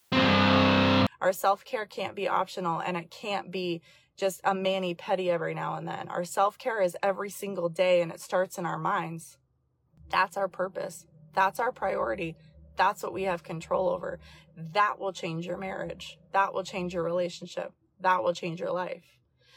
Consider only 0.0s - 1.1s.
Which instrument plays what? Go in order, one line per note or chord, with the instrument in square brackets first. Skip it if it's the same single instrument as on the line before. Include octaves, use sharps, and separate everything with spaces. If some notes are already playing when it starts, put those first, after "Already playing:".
[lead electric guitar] G2 C4